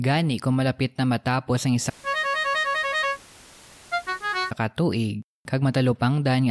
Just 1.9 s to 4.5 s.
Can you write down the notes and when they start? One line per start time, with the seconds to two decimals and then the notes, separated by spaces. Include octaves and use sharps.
2.06 C#5
2.14 D#5
2.24 C#5
2.35 D#5
2.44 C#5
2.55 D#5
2.65 C#5
2.75 D#5
2.83 C#5
2.93 D#5
3.03 C#5
3.92 F5
4.07 F#4
4.23 G#4
4.34 F#4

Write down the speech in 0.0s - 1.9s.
Gani kung malapit na matapos ang isa